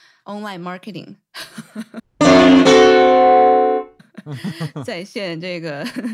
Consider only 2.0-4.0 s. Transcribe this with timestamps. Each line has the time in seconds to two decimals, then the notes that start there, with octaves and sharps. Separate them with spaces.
2.21 F2 D4
2.65 C4 F#4 A4